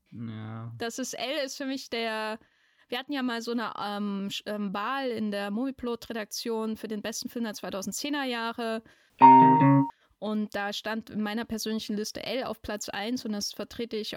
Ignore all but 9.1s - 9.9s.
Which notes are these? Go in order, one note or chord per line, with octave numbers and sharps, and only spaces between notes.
C3 A#5
D#3
C#3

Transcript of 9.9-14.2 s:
Und da stand in meiner persönlichen Liste L auf Platz 1 und das vertrete ich